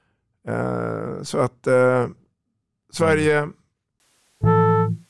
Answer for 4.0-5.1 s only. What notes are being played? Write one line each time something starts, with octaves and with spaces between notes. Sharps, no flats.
A2 E3 F3 A4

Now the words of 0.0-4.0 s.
Eh, så att eh, Sverige